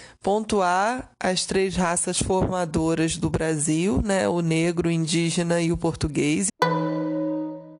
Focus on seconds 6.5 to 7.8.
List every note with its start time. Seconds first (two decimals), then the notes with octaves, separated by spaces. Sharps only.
6.62 E3 D#4 B4 C#5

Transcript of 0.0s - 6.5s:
pontuar as três raças formadoras do Brasil, né? O negro, o indígena e o português.